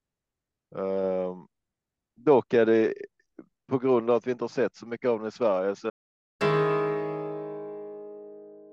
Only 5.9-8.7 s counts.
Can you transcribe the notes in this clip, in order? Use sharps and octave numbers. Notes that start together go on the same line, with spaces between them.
D#3 G#3 E4 C#5